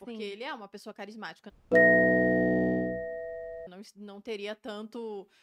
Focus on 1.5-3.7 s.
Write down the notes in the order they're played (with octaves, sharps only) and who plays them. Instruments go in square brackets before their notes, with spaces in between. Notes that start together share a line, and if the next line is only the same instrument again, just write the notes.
[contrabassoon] B1 [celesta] B4 E5 A#6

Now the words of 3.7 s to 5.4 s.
Não, não teria tanto,